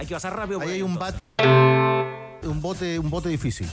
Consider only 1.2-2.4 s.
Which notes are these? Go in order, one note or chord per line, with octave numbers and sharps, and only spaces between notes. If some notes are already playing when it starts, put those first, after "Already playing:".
C3 A3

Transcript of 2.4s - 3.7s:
bat- un bote, un bote difícil.